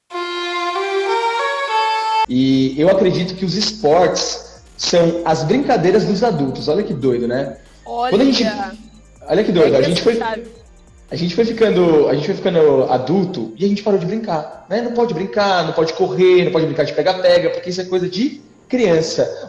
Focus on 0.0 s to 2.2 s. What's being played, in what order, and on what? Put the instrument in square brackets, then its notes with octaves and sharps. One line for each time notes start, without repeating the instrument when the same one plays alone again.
[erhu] F4
G4
A#4
C#5
A4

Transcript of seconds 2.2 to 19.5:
E eu acredito que os esportes são as brincadeiras dos adultos. Olha que doido, né? Olha, Quando a gente- Olha que doido. A gente foi, a gente foi ficando, a gente foi ficando adulto e a gente parou de brincar, né? Não pode brincar, não pode correr, não pode brincar de pega-pega, porque isso é coisa de criança.